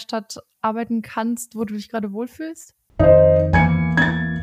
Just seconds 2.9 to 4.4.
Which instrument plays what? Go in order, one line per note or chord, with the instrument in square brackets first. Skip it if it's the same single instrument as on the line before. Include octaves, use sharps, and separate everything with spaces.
[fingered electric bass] F2 D#3 [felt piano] D#4 C5
[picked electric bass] E2 E3 A#3 [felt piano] G#5 G#6 C#7
[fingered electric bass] B3 [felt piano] G#6 A6